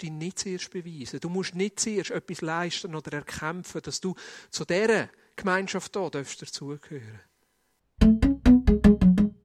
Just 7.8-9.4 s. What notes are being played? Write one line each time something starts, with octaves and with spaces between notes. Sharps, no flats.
A3
C#4
B3
G#3
G#3
F#3
G#3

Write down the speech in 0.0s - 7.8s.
dich nicht zuerst beweisen. Du musst nicht zuerst etwas leisten oder erkämpfen, dass du zu dieser Gemeinschaft hier dazugehören.